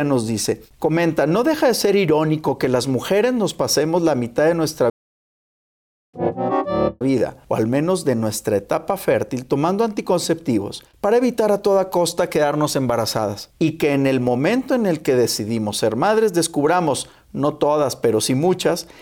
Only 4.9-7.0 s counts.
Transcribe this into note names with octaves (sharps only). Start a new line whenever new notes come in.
F#2 A#2 D#3 F3 B3
B2 F#3 C4
C#4 D#4 F#4 G4
D2 A2 F#3 D5